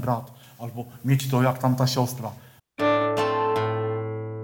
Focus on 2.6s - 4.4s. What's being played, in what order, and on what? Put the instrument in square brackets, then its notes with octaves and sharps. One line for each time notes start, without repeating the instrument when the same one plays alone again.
[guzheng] A2 [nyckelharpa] D4
[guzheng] A3 C4 F4 A4
A2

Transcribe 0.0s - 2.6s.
brat, albo mieć to jak tamta siostra.